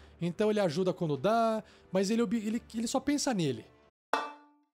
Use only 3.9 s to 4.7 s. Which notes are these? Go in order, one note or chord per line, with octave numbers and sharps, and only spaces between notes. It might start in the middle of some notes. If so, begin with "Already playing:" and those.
D4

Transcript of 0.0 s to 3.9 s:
então ele ajuda quando dá, mas ele, ele, ele só pensa nele.